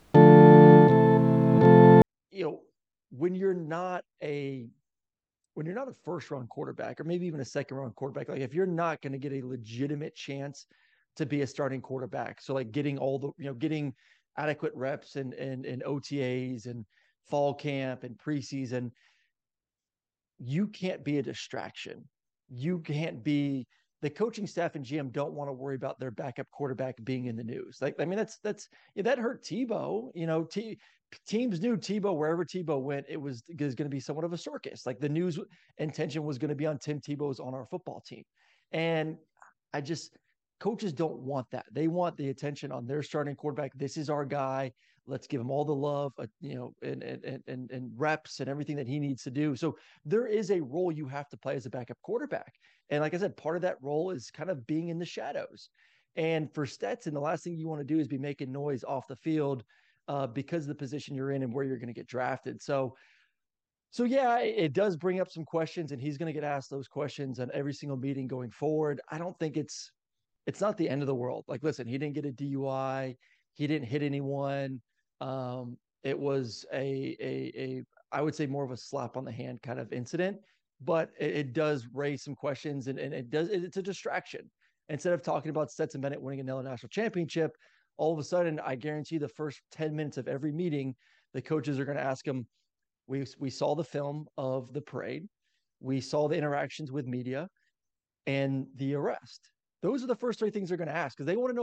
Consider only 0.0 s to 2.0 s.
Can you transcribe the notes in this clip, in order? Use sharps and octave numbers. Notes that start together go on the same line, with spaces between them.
D3 F3 A3 A4
C3 E3 A3
C3 F3 A3 A4